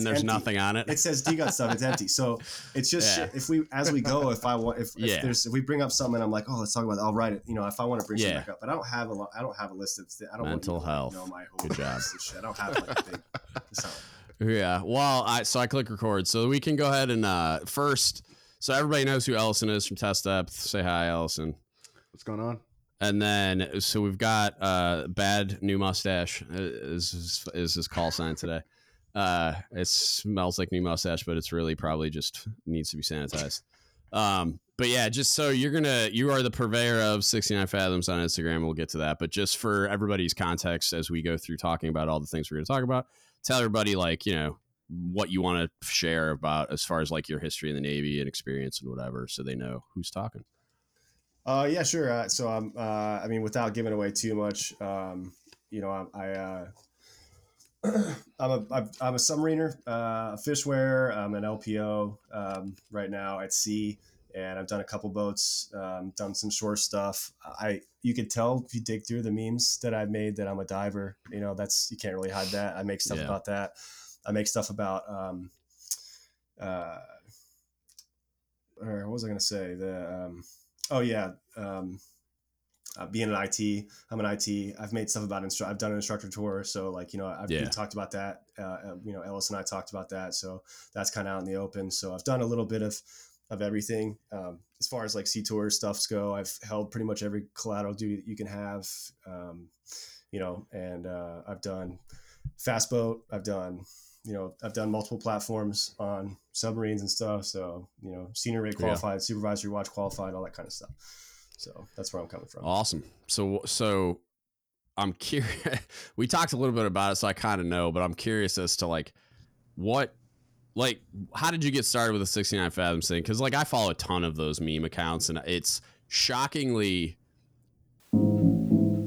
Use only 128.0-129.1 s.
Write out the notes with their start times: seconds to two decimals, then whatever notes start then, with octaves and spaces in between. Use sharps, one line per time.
128.13 G#2
128.18 E3
128.42 A1
128.70 G#2 E3